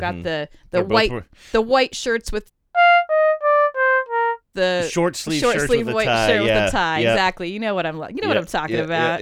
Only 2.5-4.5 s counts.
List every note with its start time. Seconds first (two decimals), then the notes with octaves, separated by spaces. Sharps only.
2.76 F5
3.09 D#5
3.43 D5
3.76 C5
4.08 A#4